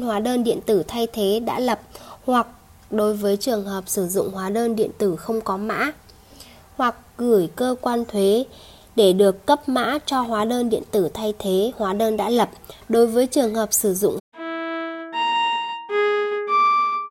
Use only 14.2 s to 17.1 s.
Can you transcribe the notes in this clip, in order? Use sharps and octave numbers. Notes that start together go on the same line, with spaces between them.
E4
A#5
G#4
D6